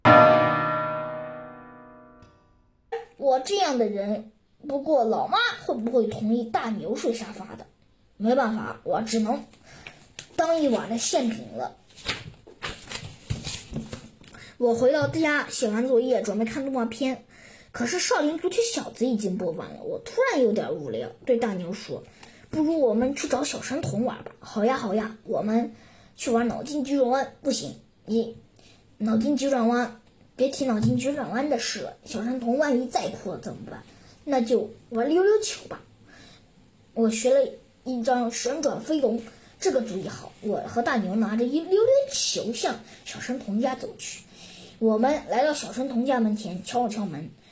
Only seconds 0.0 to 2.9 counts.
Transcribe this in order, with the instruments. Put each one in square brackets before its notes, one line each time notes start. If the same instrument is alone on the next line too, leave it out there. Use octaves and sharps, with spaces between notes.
[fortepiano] B2 D#3 A#3 D4 D#4